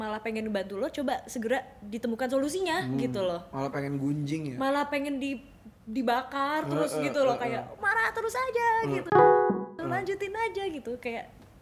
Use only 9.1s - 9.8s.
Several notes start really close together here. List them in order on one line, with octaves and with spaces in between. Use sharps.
G#4 F#4 B4